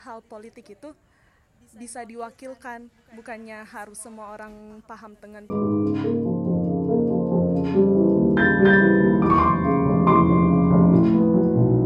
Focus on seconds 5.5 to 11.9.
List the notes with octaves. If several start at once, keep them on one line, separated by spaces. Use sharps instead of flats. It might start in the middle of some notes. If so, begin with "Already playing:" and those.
Already playing: G#2 D#3 G#3 B3 D6
G#2
C#3
A#3
F3
F2
C#3
A#3
F3
F2
C#3
G3
E3
D#2
C#3 G6 A6
G3
G6 A6
E3
D#2
E2 D6
C#6
F1 C6 D6
C#3
F1
E2 C6 D6
F1
C#3
F1
A2
B3
F#3
B1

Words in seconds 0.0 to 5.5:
hal politik itu bisa diwakilkan, bukannya harus semua orang paham dengan